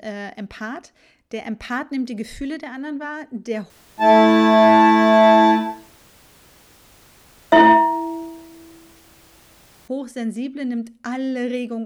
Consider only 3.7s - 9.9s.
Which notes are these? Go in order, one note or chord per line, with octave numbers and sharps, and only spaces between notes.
A3 E4 A5
E4 E5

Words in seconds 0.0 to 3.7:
äh, Empath. Der Empath nimmt die Gefühle der anderen wahr, der